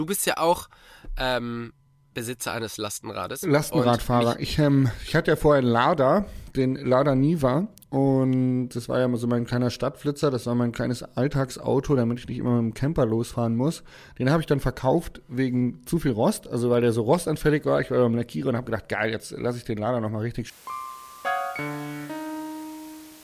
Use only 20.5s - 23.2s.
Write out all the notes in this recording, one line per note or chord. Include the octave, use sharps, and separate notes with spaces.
C6 D6
C#5 F5 F#5 D#6 F6 G#6
D3 C#7
D#4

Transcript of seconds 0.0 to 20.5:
du bist ja auch ähm, Besitzer eines Lastenrades. Lastenradfahrer. Ich, ähm, ich hatte ja vorher einen Lada, den Lada Niva. Und das war ja mal so mein kleiner Stadtflitzer. Das war mein kleines Alltagsauto, damit ich nicht immer mit dem Camper losfahren muss. Den habe ich dann verkauft wegen zu viel Rost. Also weil der so rostanfällig war. Ich war beim Lackierer und habe gedacht, geil, jetzt lasse ich den Lada nochmal richtig